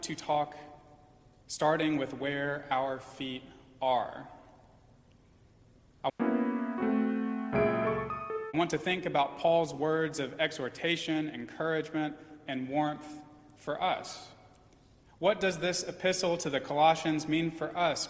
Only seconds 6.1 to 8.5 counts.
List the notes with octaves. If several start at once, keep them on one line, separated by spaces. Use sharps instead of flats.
A#3 B3 C#4 E4 F#4
A3 C4 F#4
C#2 A#2 F#3 G#4 E5 D7
A4 C#6
D#6
A4